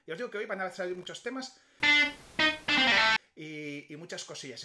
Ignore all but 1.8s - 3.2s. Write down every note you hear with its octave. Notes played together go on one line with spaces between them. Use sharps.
D4
D#4
D4
C4
A#3
G3
A3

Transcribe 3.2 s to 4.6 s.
y, y muchas cosillas.